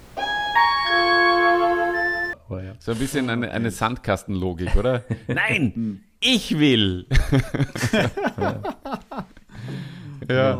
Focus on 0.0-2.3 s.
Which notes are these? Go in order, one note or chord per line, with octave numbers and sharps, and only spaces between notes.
G#5
A#5 C#6
F4 A4 G#6
A6